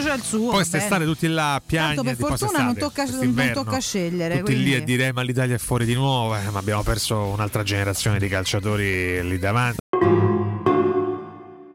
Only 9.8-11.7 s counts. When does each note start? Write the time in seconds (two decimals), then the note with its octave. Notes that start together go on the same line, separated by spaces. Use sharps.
9.93 F#4
10.01 G#2 E3 G3 F4
10.66 E3 A3 D4 F4 F#4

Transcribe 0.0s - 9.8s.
ha il suo. Poi stare tutti là a piangere. Tanto per fortuna non tocca, non tocca scegliere. Tutti quindi- lì a dire ma l'Italia è fuori di nuovo, eh, ma abbiamo perso un'altra generazione di calciatori lì davanti.